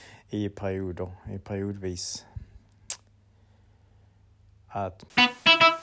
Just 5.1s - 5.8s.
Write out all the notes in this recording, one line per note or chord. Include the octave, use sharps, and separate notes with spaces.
B3
E4
E4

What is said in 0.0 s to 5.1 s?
I perioder, i periodvis. att